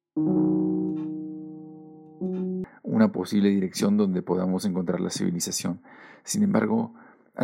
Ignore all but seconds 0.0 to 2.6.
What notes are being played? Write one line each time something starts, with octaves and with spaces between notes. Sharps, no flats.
D#3
F#3
D#3
F#3
F#3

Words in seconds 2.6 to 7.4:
una posible dirección donde podamos encontrar la civilización. Sin embargo, a